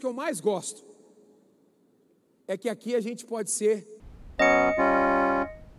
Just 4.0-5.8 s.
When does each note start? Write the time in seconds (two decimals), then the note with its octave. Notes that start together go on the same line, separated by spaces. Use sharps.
4.39 F#3 B3 C#4 D#5 C#7
4.78 G3 C#4 F4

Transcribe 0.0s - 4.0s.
que eu mais gosto é que aqui a gente pode ser